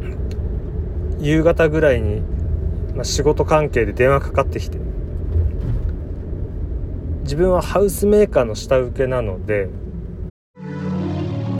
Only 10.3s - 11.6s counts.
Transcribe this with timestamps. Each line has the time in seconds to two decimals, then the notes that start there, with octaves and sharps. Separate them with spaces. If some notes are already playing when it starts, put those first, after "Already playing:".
10.54 F#2 D3 F#3 A4 B4
10.85 F#2 D3 F#3 D#4 F4
11.16 A2 F#3 C#4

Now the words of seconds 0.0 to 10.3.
夕方ぐらいに、まあ、仕事関係で電話かかってきて。自分はハウスメーカーの下請けなので